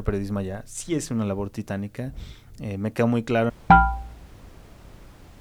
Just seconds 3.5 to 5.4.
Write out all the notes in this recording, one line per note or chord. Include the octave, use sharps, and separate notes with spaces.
A#1 G5 B5 F6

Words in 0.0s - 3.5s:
periodismo allá. Sí es una labor titánica. Eh, me quedó muy claro